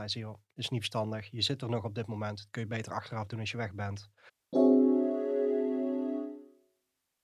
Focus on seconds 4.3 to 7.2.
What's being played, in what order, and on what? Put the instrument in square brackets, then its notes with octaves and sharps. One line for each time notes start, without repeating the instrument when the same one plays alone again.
[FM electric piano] C4 D4 F#4 G#4 C#5 E5